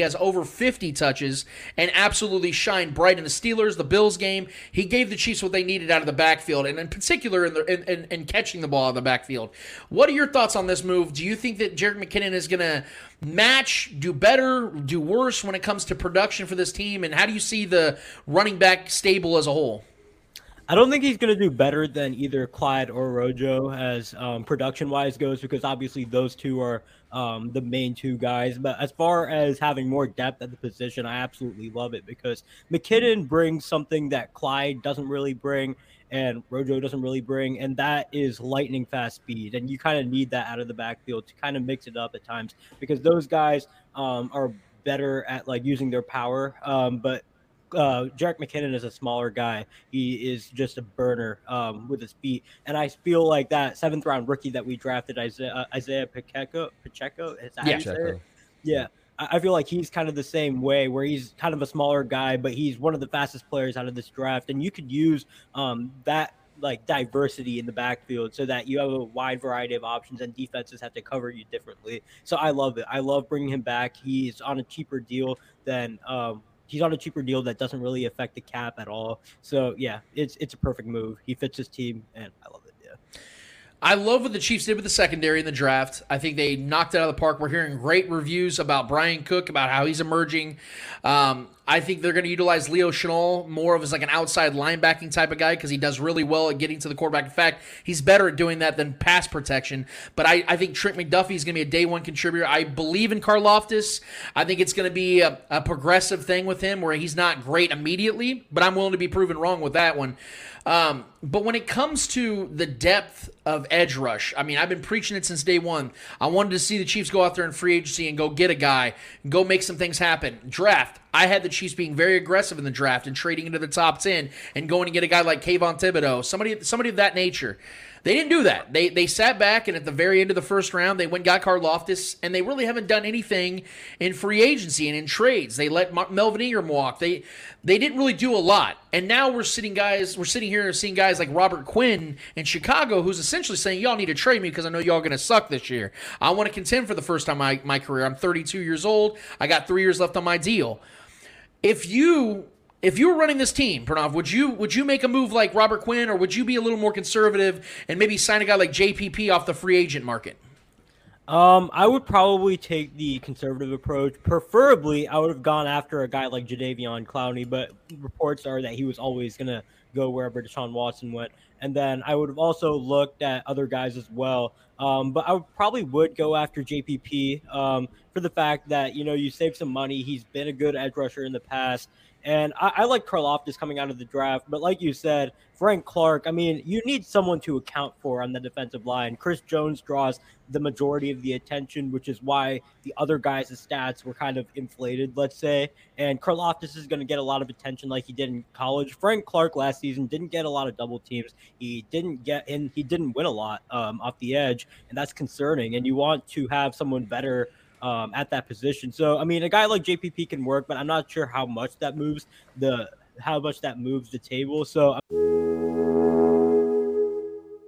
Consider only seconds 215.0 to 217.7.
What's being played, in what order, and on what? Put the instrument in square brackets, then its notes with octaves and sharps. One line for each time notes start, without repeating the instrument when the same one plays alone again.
[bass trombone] E2 [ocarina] G#4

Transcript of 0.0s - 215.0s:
has over 50 touches and absolutely shined bright in the Steelers, the Bills game. He gave the Chiefs what they needed out of the backfield, and in particular in, the, in, in, in catching the ball out of the backfield. What are your thoughts on this move? Do you think that Jerick McKinnon is going to match, do better, do worse when it comes to production for this team? And how do you see the running back stable as a whole? I don't think he's going to do better than either Clyde or Rojo as um, production wise goes, because obviously those two are um, the main two guys. But as far as having more depth at the position, I absolutely love it because McKinnon brings something that Clyde doesn't really bring and Rojo doesn't really bring, and that is lightning fast speed. And you kind of need that out of the backfield to kind of mix it up at times because those guys um, are better at like using their power. Um, but uh, Jerick McKinnon is a smaller guy. He is just a burner um, with his feet, and I feel like that seventh round rookie that we drafted, Isaiah, uh, Isaiah Pacheco, Pacheco, is that yeah, Pacheco. yeah. I feel like he's kind of the same way, where he's kind of a smaller guy, but he's one of the fastest players out of this draft, and you could use um, that like diversity in the backfield so that you have a wide variety of options and defenses have to cover you differently. So I love it. I love bringing him back. He's on a cheaper deal than um, he's on a cheaper deal that doesn't really affect the cap at all. So yeah, it's it's a perfect move. He fits his team, and I love it. Yeah. I love what the Chiefs did with the secondary in the draft. I think they knocked it out of the park. We're hearing great reviews about Bryan Cook, about how he's emerging. Um, I think they're going to utilize Leo Chenal more of as like an outside linebacking type of guy because he does really well at getting to the quarterback. In fact, he's better at doing that than pass protection. But I, I think Trent McDuffie is going to be a day one contributor. I believe in Karlaftis. I think it's going to be a, a progressive thing with him where he's not great immediately, but I'm willing to be proven wrong with that one. Um, but when it comes to the depth of edge rush, I mean, I've been preaching it since day one. I wanted to see the Chiefs go out there in free agency and go get a guy, go make some things happen. Draft. I had the Chiefs being very aggressive in the draft and trading into the top ten and going to get a guy like Kayvon Thibodeaux, somebody, somebody of that nature. They didn't do that. They they sat back and at the very end of the first round, they went got Karlaftis, and they really haven't done anything in free agency and in trades. They let Mar- Melvin Ingram walk. They they didn't really do a lot. And now we're sitting guys, we're sitting here and seeing guys like Robert Quinn in Chicago, who's essentially saying, "Y'all need to trade me because I know y'all going to suck this year. I want to contend for the first time in my my career. I'm 32 years old. I got three years left on my deal. If you if you were running this team, Pranav, would you would you make a move like Robert Quinn, or would you be a little more conservative and maybe sign a guy like JPP off the free agent market? Um, I would probably take the conservative approach. Preferably, I would have gone after a guy like Jadeveon Clowney, but reports are that he was always going to go wherever Deshaun Watson went. And then I would have also looked at other guys as well. Um, but I would probably would go after JPP um, for the fact that you know you save some money. He's been a good edge rusher in the past. And I, I like Karlaftis coming out of the draft, but like you said, Frank Clark, I mean, you need someone to account for on the defensive line. Chris Jones draws the majority of the attention, which is why the other guys' stats were kind of inflated, let's say. And Karlaftis is going to get a lot of attention like he did in college. Frank Clark last season didn't get a lot of double teams. He didn't get and he didn't win a lot um, off the edge, and that's concerning. And you want to have someone better um, at that position. So I mean, a guy like JPP can work, but I'm not sure how much that moves the how much that moves the table. So I